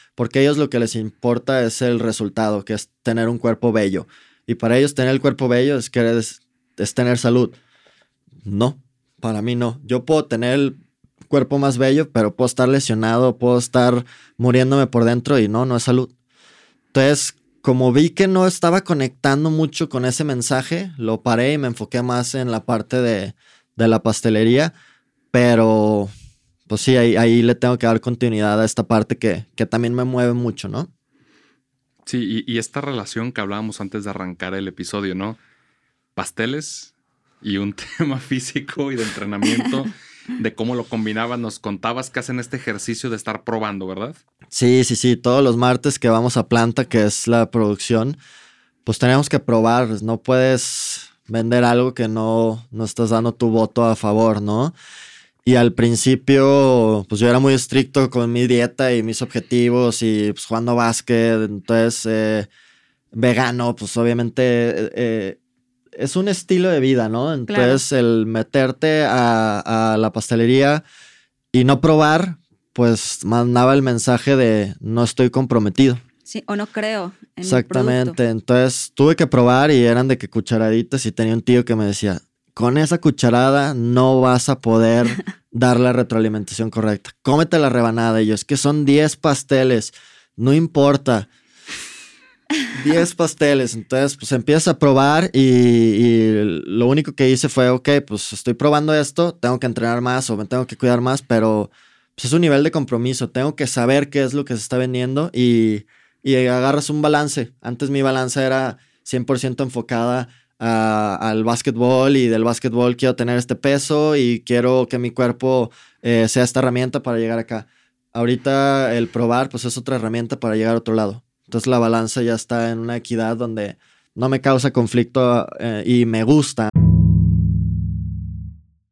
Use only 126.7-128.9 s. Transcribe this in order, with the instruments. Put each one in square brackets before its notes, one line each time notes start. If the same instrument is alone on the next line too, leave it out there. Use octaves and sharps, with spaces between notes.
[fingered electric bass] D2 G#2 E3